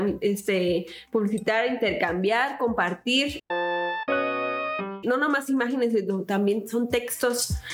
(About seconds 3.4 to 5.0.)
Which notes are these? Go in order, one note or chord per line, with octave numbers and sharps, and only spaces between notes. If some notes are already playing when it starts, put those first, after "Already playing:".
F3 A5
B2 C#4 C#5 D#5 F#6
G3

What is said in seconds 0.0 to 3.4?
este, publicitar, intercambiar, compartir?